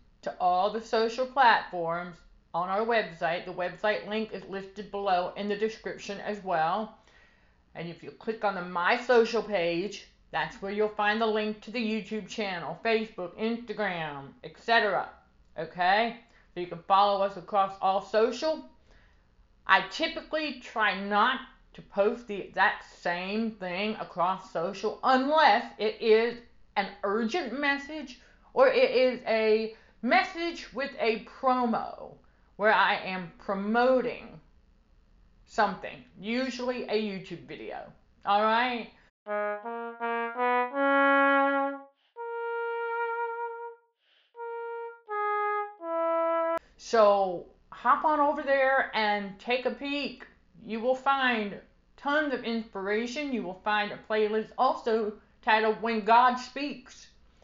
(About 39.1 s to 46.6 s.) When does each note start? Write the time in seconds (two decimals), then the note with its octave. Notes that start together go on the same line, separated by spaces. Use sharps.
39.28 G#3
39.65 A#3
40.01 A#3
40.37 B3
40.74 C#4
42.19 A#4
44.37 A#4
45.10 G#4
45.82 E4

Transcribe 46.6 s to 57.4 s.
So hop on over there and take a peek. You will find tons of inspiration. You will find a playlist also titled When God Speaks.